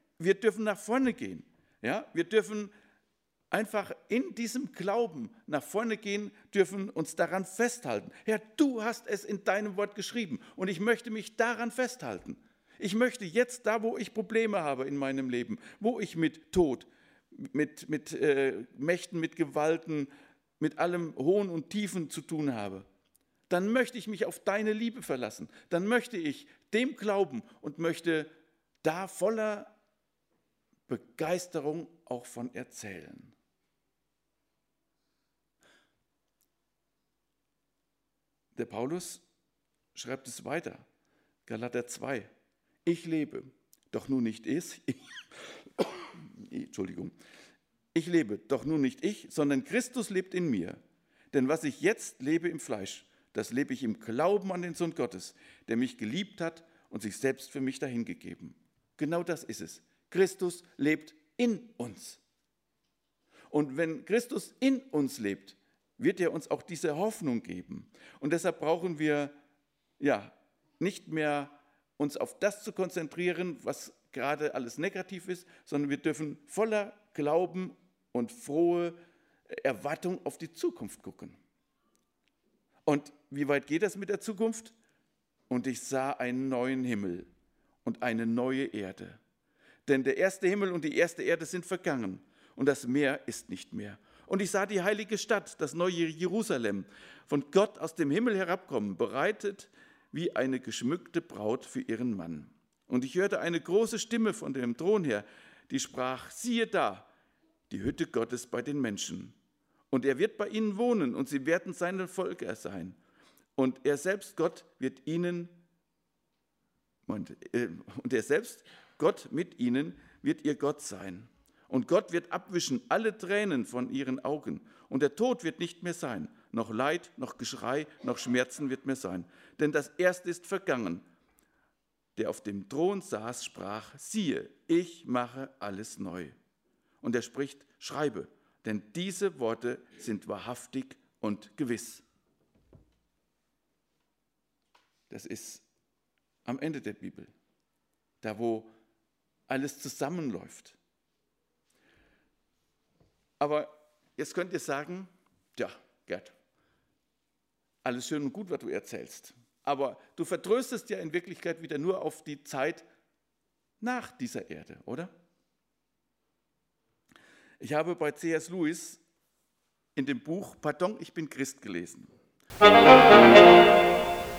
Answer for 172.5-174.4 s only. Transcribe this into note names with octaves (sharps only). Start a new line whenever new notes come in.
G2 G#3
A#3
D#3 C4
A#3
A#2 G#3
G3
F3 G#3
A#3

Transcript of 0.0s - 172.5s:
wir dürfen nach vorne gehen. Ja? Wir dürfen einfach in diesem Glauben nach vorne gehen, dürfen uns daran festhalten. Herr, du hast es in deinem Wort geschrieben und ich möchte mich daran festhalten. Ich möchte jetzt da, wo ich Probleme habe in meinem Leben, wo ich mit Tod, mit, mit äh, Mächten, mit Gewalten, mit allem Hohen und Tiefen zu tun habe, dann möchte ich mich auf deine Liebe verlassen. Dann möchte ich dem glauben und möchte da voller Begeisterung auch von erzählen. Der Paulus schreibt es weiter, Galater 2. Ich lebe, doch nun nicht ich, Entschuldigung, ich lebe, doch nun nicht ich, sondern Christus lebt in mir. Denn was ich jetzt lebe im Fleisch, das lebe ich im Glauben an den Sohn Gottes, der mich geliebt hat und sich selbst für mich dahingegeben. Genau das ist es. Christus lebt in uns. Und wenn Christus in uns lebt, wird er uns auch diese Hoffnung geben. Und deshalb brauchen wir ja nicht mehr uns auf das zu konzentrieren, was gerade alles negativ ist, sondern wir dürfen voller Glauben und frohe Erwartung auf die Zukunft gucken. Und wie weit geht das mit der Zukunft? Und ich sah einen neuen Himmel und eine neue Erde. Denn der erste Himmel und die erste Erde sind vergangen und das Meer ist nicht mehr. Und ich sah die heilige Stadt, das neue Jerusalem, von Gott aus dem Himmel herabkommen, bereitet wie eine geschmückte Braut für ihren Mann. Und ich hörte eine große Stimme von dem Thron her, die sprach, siehe da, die Hütte Gottes bei den Menschen. Und er wird bei ihnen wohnen und sie werden seine Völker sein. Und er selbst, Gott, wird ihnen, und äh, er selbst, Gott mit ihnen, wird ihr Gott sein. Und Gott wird abwischen alle Tränen von ihren Augen. Und der Tod wird nicht mehr sein. Noch Leid, noch Geschrei, noch Schmerzen wird mehr sein. Denn das Erste ist vergangen. Der auf dem Thron saß, sprach, siehe, ich mache alles neu. Und er spricht, schreibe, denn diese Worte sind wahrhaftig und gewiss. Das ist am Ende der Bibel, da wo alles zusammenläuft. Aber jetzt könnt ihr sagen, ja, Gerd, alles schön und gut, was du erzählst. Aber du vertröstest ja in Wirklichkeit wieder nur auf die Zeit nach dieser Erde, oder? Ich habe bei C.S. Lewis in dem Buch Pardon, ich bin Christ gelesen.